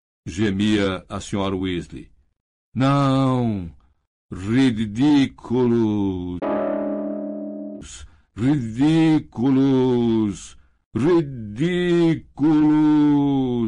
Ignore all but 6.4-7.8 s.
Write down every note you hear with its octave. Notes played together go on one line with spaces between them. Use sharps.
G#3 C#4 D4 E4 F#4 D#5